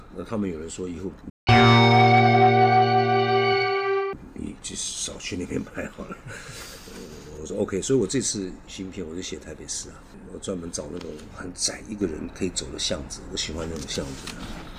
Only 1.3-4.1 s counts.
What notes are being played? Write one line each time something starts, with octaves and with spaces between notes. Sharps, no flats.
A#2 G4 F#5